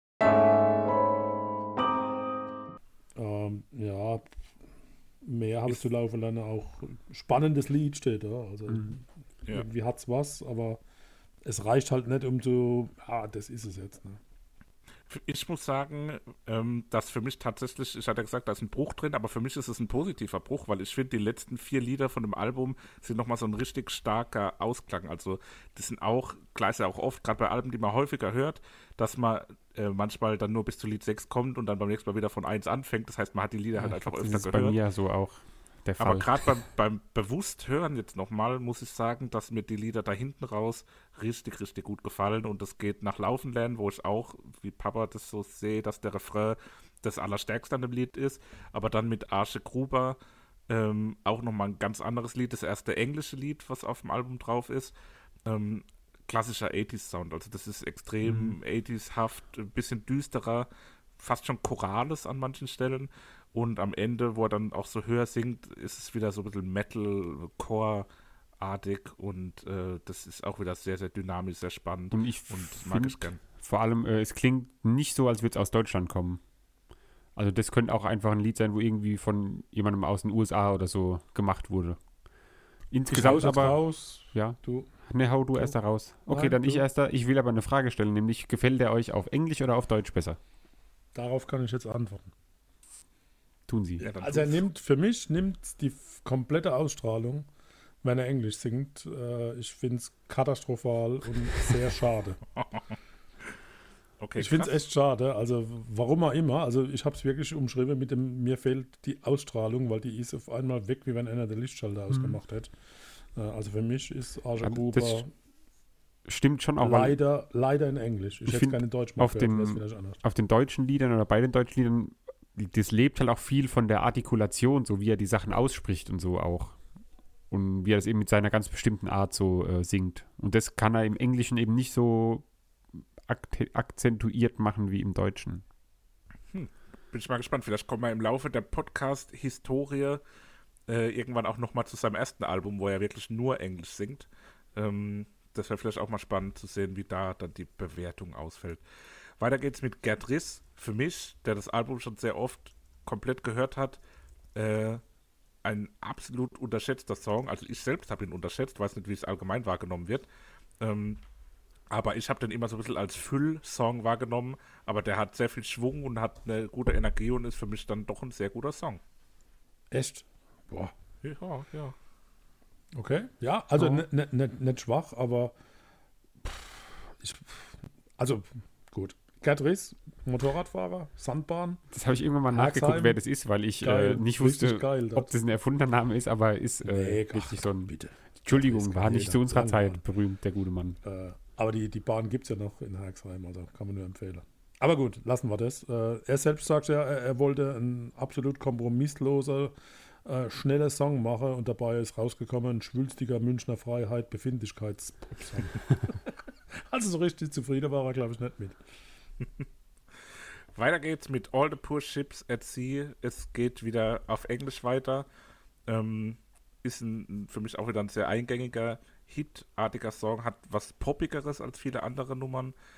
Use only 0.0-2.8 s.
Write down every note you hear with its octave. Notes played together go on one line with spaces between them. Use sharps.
G#2 A3 C#4 E5
C5 C#5 B5
C4 A#5 D6 D#6 F#7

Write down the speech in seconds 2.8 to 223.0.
Ähm, ja, mehr habe ich zu laufen lernen. Auch spannendes Lied steht da. Also Mhm. Ja. irgendwie hat's was, aber es reicht halt nicht, um zu, ah, das ist es jetzt. Ne? Ich muss sagen, ähm, dass für mich tatsächlich, ich hatte ja gesagt, da ist ein Bruch drin, aber für mich ist es ein positiver Bruch, weil ich finde, die letzten vier Lieder von dem Album sind nochmal so ein richtig starker Ausklang. Also, das sind auch, klar ist ja auch oft, gerade bei Alben, die man häufiger hört, dass man äh, manchmal dann nur bis zu Lied 6 kommt und dann beim nächsten Mal wieder von 1 anfängt. Das heißt, man hat die Lieder Ja, halt ich einfach glaub, öfter das ist gehört. bei mir so auch der Fall. Aber gerade beim, beim bewusst hören jetzt nochmal, muss ich sagen, dass mir die Lieder da hinten raus richtig, richtig gut gefallen. Und das geht nach Laufen lernen, wo ich auch, wie Papa das so sehe, dass der Refrain das Allerstärkste an dem Lied ist. Aber dann mit Arche Gruber ähm, auch nochmal ein ganz anderes Lied, das erste englische Lied, was auf dem Album drauf ist. Ähm, klassischer 80s-Sound. Also das ist extrem 80s-haft, ein bisschen düsterer, fast schon Chorales an manchen Stellen. Und am Ende, wo er dann auch so höher singt, ist es wieder so ein bisschen Metal-Core-artig und äh, das ist auch wieder sehr, sehr dynamisch, sehr spannend und ich und mag ich gern. vor allem, äh, es klingt nicht so, als würde es aus Deutschland kommen. Also das könnte auch einfach ein Lied sein, wo irgendwie von jemandem aus den USA oder so gemacht wurde. Insgesamt aber, raus. ja, Du, ne, hau du erst da raus. Okay, Nein, dann ich du. erster. Ich will aber eine Frage stellen, nämlich gefällt der euch auf Englisch oder auf Deutsch besser? darauf kann ich jetzt antworten. Tun sie. Ja, dann Also er nimmt, für mich nimmt die komplette Ausstrahlung, wenn er Englisch singt. Äh, ich finde es katastrophal und sehr schade. okay, ich finde es echt schade. Also warum auch immer. Also ich habe es wirklich umschrieben mit dem, mir fehlt die Ausstrahlung, weil die ist auf einmal weg, wie wenn einer den Lichtschalter ausgemacht hätte. Äh, also für mich ist Arja das Stimmt schon auch, leider, leider in Englisch. Ich, Ich hätte keine Deutsch auf gehört, den- auf den deutschen Liedern oder bei den deutschen Liedern, das lebt halt auch viel von der Artikulation, so wie er die Sachen ausspricht und so auch. Und wie er das eben mit seiner ganz bestimmten Art so äh, singt. Und das kann er im Englischen eben nicht so ak akzentuiert machen wie im Deutschen. Bin ich mal gespannt. Vielleicht kommen wir im Laufe der Podcast-Historie äh, irgendwann auch nochmal zu seinem ersten Album, wo er wirklich nur Englisch singt. Ähm, das wäre vielleicht auch mal spannend zu sehen, wie da dann die Bewertung ausfällt. Weiter geht's mit Gerd Riss. Für mich, der das Album schon sehr oft komplett gehört hat, äh, ein absolut unterschätzter Song. Also ich selbst habe ihn unterschätzt, weiß nicht, wie es allgemein wahrgenommen wird. Ähm, aber ich habe den immer so ein bisschen als Füll-Song wahrgenommen. Aber der hat sehr viel Schwung und hat eine gute Energie und ist für mich dann doch ein sehr guter Song. Echt? Boah. Ja, ja. Okay. Ja, also Ja. ne- ne- ne- nicht schwach, aber ich, also gut. Gerd Riss, Motorradfahrer, Sandbahn. Das habe ich irgendwann mal nachgeguckt, wer das ist, weil ich Geil, äh, nicht wusste, geil, das. ob das ein erfundener Name ist, aber ist äh, Nee, richtig ach, so ein. bitte. Entschuldigung, war nicht zu unserer. Zeit berühmt, der gute Mann. Äh, aber die, die Bahn gibt es ja noch in Herxheim, also kann man nur empfehlen. Aber gut, lassen wir das. Äh, er selbst sagt ja, er, er wollte ein absolut kompromissloser, äh, schneller Song machen und dabei ist rausgekommen ein schwülstiger Münchner Freiheit, Befindlichkeitspop-Song. also so richtig zufrieden war er, glaube ich, nicht mit. Weiter geht's mit All the Poor Ships at Sea. Es geht wieder auf Englisch weiter. Ähm, ist ein, für mich auch wieder ein sehr eingängiger, hitartiger Song. Hat was Poppigeres als viele andere Nummern.